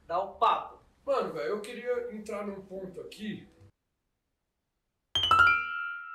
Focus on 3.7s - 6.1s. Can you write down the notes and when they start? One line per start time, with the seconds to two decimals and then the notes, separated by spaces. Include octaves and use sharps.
5.15 G7
5.23 F#7
5.31 E6
5.39 F6
5.47 D7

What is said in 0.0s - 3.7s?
Dá o papo. Mano, velho, eu queria entrar num ponto aqui